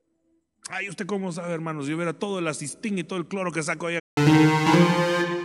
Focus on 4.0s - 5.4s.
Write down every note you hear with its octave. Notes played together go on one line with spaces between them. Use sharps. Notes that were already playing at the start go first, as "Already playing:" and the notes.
D3
D#3
E3
F3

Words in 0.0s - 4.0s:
Ay, ¿usted cómo sabe, hermanos? Yo verá todo el asistín y todo el cloro que saco ahí.